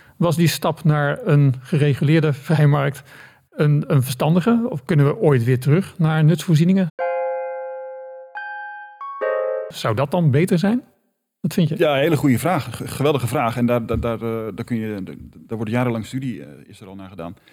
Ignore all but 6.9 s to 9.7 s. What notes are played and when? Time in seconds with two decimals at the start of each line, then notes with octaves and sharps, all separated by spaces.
6.99 C5 F5 G#5
8.35 G#5 G6
9.01 C#6
9.21 G#4 A4 C5 C#5 D#5